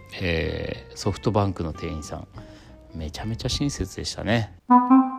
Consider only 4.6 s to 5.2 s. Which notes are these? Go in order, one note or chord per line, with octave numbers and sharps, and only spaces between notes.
B3
C4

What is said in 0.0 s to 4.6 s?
えー、ソフトバンクの店員さん。めちゃめちゃ親切でしたね。